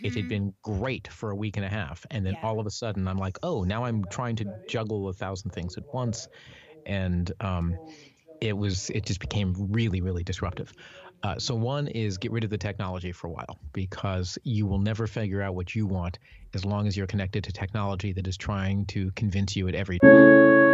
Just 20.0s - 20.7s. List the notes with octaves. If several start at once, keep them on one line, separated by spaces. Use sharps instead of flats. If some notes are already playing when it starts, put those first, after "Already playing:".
C#3 A3 C#4 E4 C#5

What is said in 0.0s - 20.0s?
It had been great for a week and a half. And then yeah. all of a sudden, I'm like, oh, now I'm trying to juggle a thousand things at once. And um, it was, it just became really, really disruptive. Uh, so one is get rid of the technology for a while because you will never figure out what you want as long as you're connected to technology that is trying to convince you at every